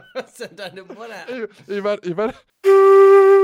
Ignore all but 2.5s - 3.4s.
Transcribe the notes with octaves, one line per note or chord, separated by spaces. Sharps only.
G4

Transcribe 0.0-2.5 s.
Was ist denn deine Mutter? Ich, ich, war, ich, war,